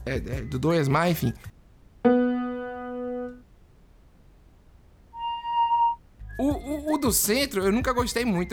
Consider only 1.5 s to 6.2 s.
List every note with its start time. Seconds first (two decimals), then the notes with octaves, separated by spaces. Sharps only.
2.05 B3
5.13 A#5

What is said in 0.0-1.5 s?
É, é, do Dois Mar, enfim.